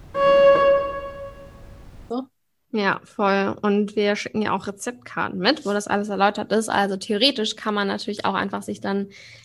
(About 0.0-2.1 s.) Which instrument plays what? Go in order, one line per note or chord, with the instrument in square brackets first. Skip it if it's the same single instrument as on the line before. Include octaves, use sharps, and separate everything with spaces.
[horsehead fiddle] C#5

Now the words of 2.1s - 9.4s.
du? Ja, voll. Und wir schicken ja auch Rezeptkarten mit, wo das alles erläutert ist. Also theoretisch kann man natürlich auch einfach sich dann